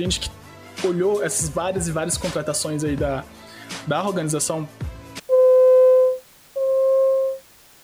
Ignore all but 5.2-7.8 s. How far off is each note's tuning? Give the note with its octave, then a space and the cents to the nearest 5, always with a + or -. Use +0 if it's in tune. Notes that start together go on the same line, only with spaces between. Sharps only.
C5 -35
C5 +30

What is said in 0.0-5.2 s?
gente que olhou essas várias e várias contratações aí da, da organização,